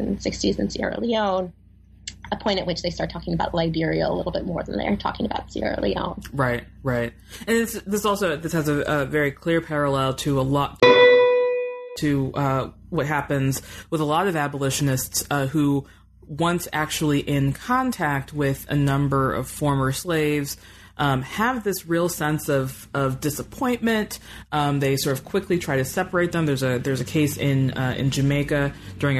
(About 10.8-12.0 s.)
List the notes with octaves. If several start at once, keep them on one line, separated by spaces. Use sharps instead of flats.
B4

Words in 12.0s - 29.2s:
to uh, what happens with a lot of abolitionists uh, who once actually in contact with a number of former slaves um, have this real sense of of disappointment. Um, they sort of quickly try to separate them. There's a there's a case in uh, in Jamaica during